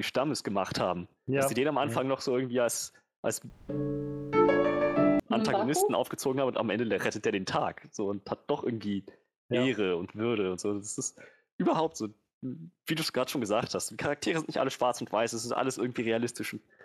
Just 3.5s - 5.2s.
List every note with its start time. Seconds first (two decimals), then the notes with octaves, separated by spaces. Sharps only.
3.68 C#3 G3 D4 A4 C#5
4.33 A#2 G3 D4 F4 A4
4.49 C#5
4.64 D5
4.81 D5
4.96 D3 G3 D4 G4 E5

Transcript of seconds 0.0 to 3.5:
Stammes gemacht haben. Ja. Dass sie den am Anfang noch so irgendwie als, als